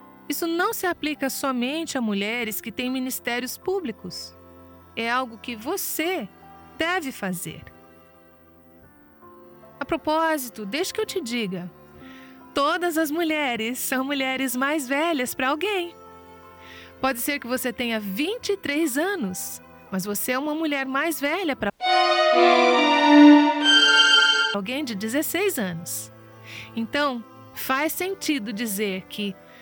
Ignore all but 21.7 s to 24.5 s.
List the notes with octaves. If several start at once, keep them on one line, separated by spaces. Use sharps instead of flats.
F4 D#5 F#5
B3 E4 F4 D6
D4 E4 A#5
A4 F6 G6